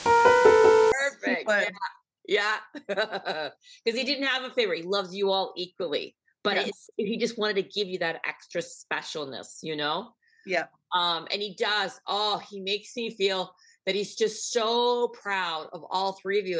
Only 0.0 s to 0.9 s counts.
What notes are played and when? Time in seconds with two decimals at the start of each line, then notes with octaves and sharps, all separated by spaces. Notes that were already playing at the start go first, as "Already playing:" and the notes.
0.06 A#4
0.25 B4
0.45 A4
0.64 A4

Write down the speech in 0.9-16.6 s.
Perfect. Yeah. Because yeah. he didn't have a favorite. He loves you all equally. But yes. it, he just wanted to give you that extra specialness, you know? Yeah. Um, and he does. Oh, he makes me feel that he's just so proud of all three of you.